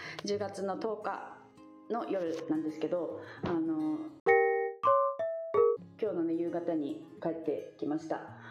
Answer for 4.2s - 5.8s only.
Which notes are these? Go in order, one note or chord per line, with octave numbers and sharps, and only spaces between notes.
G4 A#4 G5 A#6 C#7
C#5 C6 D6
E5
G#4 A#4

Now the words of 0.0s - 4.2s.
10月の10日 の夜なんですけどあの